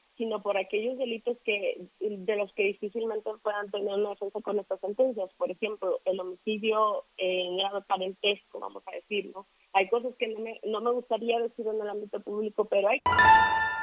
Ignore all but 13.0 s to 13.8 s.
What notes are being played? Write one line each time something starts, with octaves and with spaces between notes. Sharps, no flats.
B5
F6
A6
A5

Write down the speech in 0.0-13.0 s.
sino por aquellos delitos que de los que difícilmente puedan tener una defensa con estas sentencias. Por ejemplo, el homicidio en grado parentesco, vamos a decirlo. Hay cosas que no me, no me gustaría decir en el ámbito público, pero hay